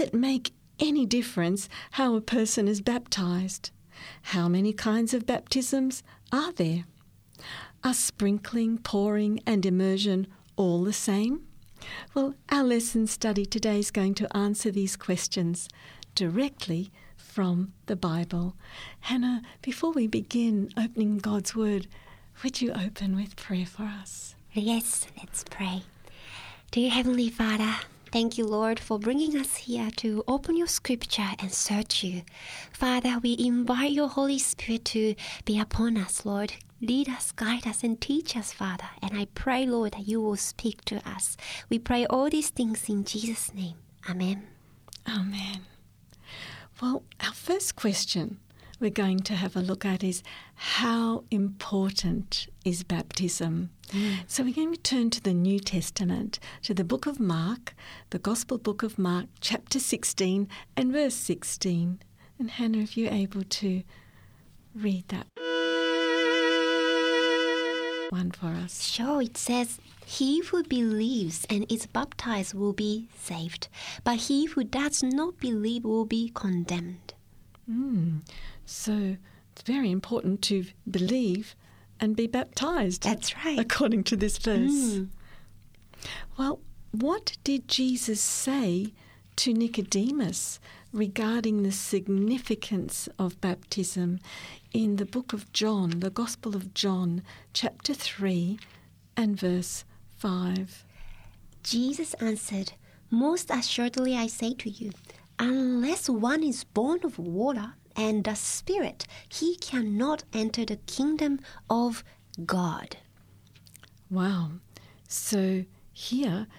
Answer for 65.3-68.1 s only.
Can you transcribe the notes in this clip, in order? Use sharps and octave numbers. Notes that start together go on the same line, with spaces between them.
E4 B4